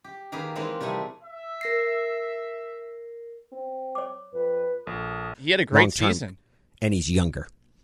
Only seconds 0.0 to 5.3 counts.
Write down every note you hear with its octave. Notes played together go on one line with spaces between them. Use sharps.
G4
D#3 A#3 G4 G#4 B4
E3 G#3 A#3 C4 D#4
C3 G3 A3 G#5
E5
A#4 A#6 C7
C4
C#5 D6
F2 B4
A#1 A4 D#6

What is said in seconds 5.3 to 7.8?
He had a great Long-term. season. and he's younger.